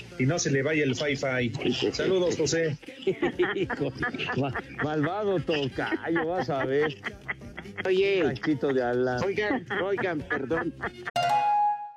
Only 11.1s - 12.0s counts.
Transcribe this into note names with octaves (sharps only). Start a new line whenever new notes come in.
F5
B4
G#5